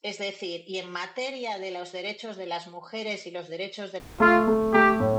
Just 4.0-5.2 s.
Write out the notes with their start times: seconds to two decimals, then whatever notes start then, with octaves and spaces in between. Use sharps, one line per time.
4.20 A3 F4
4.48 A3
4.73 A3 G4
5.00 A2